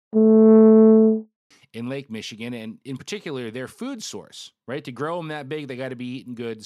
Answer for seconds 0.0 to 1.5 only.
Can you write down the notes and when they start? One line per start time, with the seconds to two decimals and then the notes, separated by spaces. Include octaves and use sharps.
0.15 A3